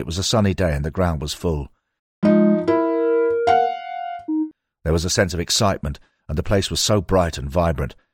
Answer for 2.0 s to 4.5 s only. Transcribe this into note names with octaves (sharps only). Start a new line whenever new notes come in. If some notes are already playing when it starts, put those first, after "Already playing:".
F3 G#3 D#4
E4 A#4
F5 F#5
D#4